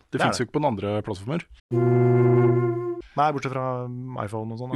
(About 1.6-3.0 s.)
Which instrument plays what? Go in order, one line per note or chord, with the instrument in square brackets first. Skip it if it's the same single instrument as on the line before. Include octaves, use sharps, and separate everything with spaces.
[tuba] B2 [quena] F4